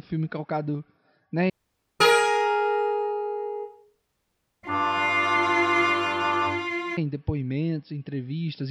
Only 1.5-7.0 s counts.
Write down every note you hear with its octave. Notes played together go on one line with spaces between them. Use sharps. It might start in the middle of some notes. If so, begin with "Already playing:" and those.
G#4 A#4
G2 D4 F4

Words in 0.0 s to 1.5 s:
filme calcado né,